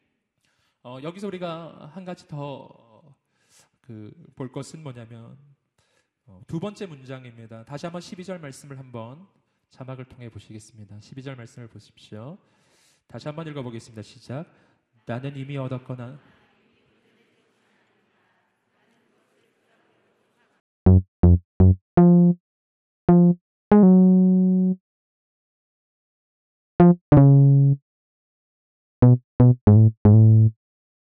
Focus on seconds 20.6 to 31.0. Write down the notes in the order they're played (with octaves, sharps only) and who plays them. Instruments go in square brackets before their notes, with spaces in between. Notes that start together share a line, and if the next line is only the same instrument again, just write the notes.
[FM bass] F#2
F2
F#2
F3
F3
G#3
F#3
F3
D3
C#3
B2
B2
G#2
A2
G#2
A2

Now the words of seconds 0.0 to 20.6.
어, 여기서 우리가 한 가지 더 그 볼 것은 뭐냐면 어, 두 번째 문장입니다. 다시 한번 12절 말씀을 한번 자막을 통해 보시겠습니다. 12절 말씀을 보십시오. 다시 한번 읽어보겠습니다. 시작. 나는 이미 얻었거나